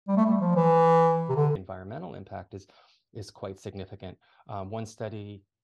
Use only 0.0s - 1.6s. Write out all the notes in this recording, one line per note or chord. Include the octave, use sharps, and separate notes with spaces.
G3
A3
G3
F3
E3
C3
D3